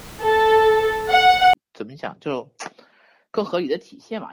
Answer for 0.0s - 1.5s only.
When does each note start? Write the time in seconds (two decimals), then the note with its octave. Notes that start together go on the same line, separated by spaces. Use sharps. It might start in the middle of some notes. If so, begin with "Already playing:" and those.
0.22 A4
1.09 F#5